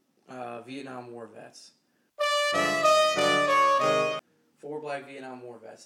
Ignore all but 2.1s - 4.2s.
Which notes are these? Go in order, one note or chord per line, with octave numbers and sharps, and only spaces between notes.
D5
G2 D3 F3 G#3 E5
D#5
G2 D3 F#3 D5
C#5
C3 D#3 G#3 D#5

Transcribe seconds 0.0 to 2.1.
uh, Vietnam War vets,